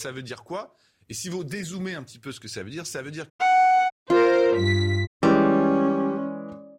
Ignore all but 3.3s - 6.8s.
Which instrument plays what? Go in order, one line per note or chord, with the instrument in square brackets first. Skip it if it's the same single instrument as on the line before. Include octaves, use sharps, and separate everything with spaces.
[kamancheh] F#5
[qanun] F4 [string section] A#4 C5
[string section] G2 B6
[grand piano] E3 G#3 [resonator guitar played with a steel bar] G3 [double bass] C#4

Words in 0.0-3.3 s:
Ça veut dire quoi? Et si vous dézoomez un petit peu ce que ça veut dire, ça veut dire